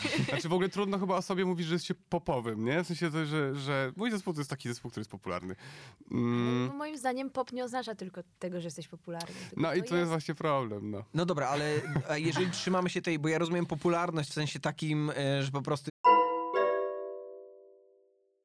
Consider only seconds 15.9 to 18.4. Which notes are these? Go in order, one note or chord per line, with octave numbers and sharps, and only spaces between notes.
E4 B4 F5 B5
G4 B4 D5 E5